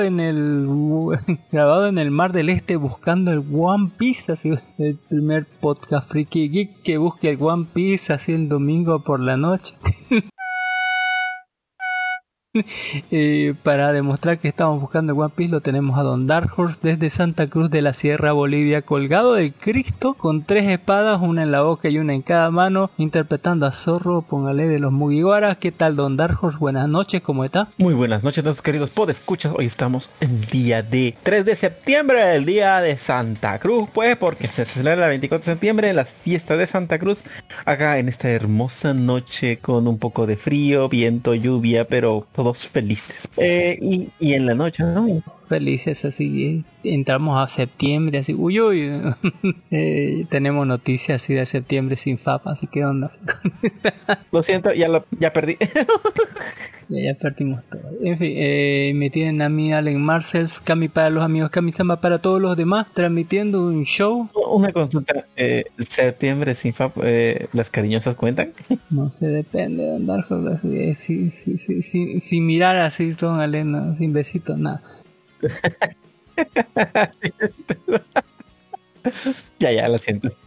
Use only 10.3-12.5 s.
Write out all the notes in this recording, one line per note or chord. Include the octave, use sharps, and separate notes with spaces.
F#5
F#5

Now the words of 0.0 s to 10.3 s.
en el grabado en el Mar del Este buscando el One Piece, así el primer podcast friki geek que busque el One Piece así el domingo por la noche.